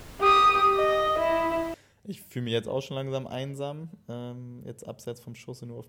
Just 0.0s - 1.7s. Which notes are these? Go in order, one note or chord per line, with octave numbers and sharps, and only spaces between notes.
G4 D#6
D#5
E4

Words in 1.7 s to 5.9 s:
Ich fühle mich jetzt auch schon langsam einsam, ähm, jetzt abseits vom Schuss nur auf